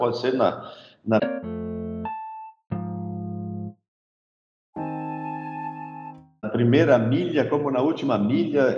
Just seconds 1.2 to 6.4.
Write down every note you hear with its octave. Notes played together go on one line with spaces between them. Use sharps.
A#3 C4 A#4 C#5 D5
F2 A3
A5
G#2 F3
D#3 C4 G#5 A5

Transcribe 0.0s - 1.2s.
pode ser na, na